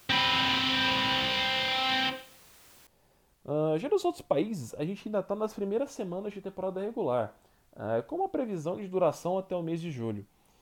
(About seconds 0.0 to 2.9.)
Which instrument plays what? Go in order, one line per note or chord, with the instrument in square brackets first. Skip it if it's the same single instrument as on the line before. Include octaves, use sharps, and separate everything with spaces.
[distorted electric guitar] C4 B4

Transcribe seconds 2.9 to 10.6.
Uh, já nos outros países, a gente ainda está nas primeiras semanas de temporada regular, uh, com uma previsão de duração até o mês de julho.